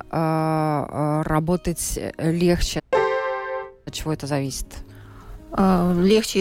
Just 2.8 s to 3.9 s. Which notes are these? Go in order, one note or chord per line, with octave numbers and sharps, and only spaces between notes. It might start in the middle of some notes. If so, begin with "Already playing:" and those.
G4 A4 C5